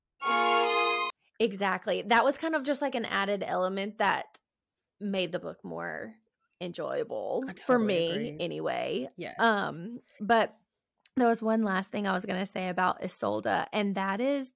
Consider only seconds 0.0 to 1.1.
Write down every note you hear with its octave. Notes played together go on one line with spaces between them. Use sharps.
A#3 F4 G#4 C#6 F6
C6 D#6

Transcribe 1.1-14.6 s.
exactly that was kind of just like an added element that made the book more enjoyable I for me agree. anyway Yes. um but there was one last thing i was going to say about isolde and that is